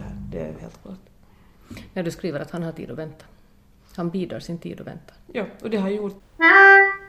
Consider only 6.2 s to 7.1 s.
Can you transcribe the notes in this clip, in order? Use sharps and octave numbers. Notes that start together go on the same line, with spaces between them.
E4
G4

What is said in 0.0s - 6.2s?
här, det är helt klart. När du skriver att han har tid att vänta. Han bidrar sin tid och väntar. Ja, och det, har gjort,